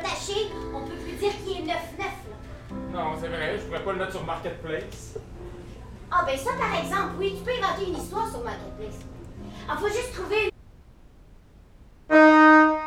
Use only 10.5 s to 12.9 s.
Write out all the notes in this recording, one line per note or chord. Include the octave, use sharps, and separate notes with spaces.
D#4